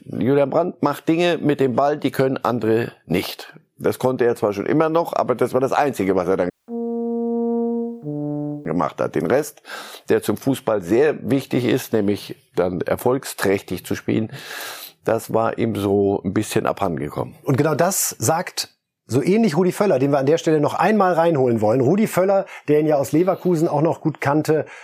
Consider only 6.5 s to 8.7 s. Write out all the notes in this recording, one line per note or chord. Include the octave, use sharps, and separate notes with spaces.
A#3
D3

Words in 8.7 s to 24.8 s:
gemacht hat. Den Rest, der zum Fußball sehr wichtig ist, nämlich dann erfolgsträchtig zu spielen, das war ihm so ein bisschen abhandengekommen. Und genau das sagt so ähnlich Rudi Völler, den wir an der Stelle noch einmal reinholen wollen. Rudi Völler, der ihn ja aus Leverkusen auch noch gut kannte